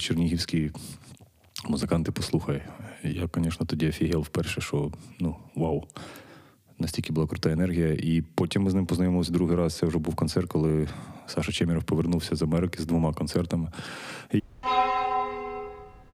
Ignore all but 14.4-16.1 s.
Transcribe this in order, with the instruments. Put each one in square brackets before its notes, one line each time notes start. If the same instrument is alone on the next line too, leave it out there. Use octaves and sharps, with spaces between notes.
[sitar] B3 C4 G#4